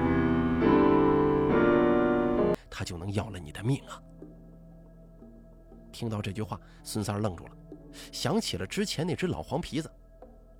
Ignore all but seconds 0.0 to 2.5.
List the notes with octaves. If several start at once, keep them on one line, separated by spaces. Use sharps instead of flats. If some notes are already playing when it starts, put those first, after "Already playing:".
Already playing: E2 C3 E3
D3 G3 C4 E4 A4
B2 F#3 A#3 D4 F4
F3 G#3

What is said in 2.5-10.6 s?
他就能要了你的命啊！”听到这句话，孙三愣住了，想起了之前那只老黄皮子，